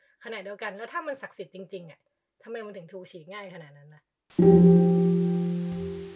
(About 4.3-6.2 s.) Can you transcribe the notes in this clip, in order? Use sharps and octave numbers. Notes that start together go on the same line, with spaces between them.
F3 G4